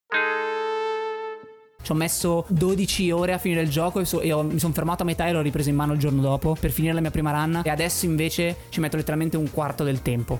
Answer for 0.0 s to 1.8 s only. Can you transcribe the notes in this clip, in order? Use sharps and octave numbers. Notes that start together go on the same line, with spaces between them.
G#3 D#4 G#4 A4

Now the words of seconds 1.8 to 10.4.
Ci ho messo 12 ore a finire il gioco e, so, e ho, mi sono fermato a metà e l'ho ripreso in mano il giorno dopo per finire la mia prima run. E adesso invece ci metto letteralmente un quarto quarto del tempo.